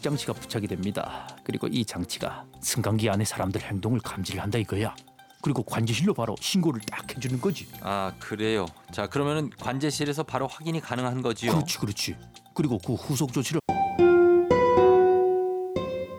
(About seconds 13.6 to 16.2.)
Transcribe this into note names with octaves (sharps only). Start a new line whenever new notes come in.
G5
F4
B4
F#4
C5